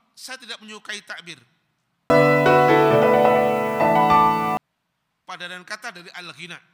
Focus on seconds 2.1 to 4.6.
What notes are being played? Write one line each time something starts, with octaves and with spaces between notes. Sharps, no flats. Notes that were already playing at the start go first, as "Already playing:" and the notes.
Already playing: D3 B3 D4 B4 E5
F#4 B4
E4 A4
B2 A3 D4 A4 D5
B4 E5
D5 F#5
B4 E5
D5 F#5
E3 A3 D4 E5 A5
F#5 B5
A5 D6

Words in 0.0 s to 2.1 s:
Saya tidak menyukai takbir.